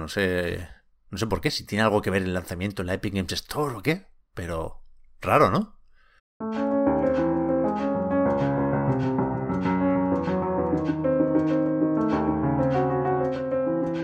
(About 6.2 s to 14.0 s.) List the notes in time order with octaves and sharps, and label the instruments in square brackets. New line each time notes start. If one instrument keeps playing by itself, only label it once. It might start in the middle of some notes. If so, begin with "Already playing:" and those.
[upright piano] A3
C#4
C#4
D#2
C4
E3
C4
C4
G#3
C#4
F#2
C#4
C#2
C#3
C#2
C#2
C3
C3
C2
C3
F#2
F#2
C#4
F#2
E2
F#3
F#3
E2
D#3
D#3
C4
D#3
D#3
C4
C4
D#3
A3
D#2
D#2
C#3
C4
F#4
F#4
F#4
C4
C4
C4
E3
E3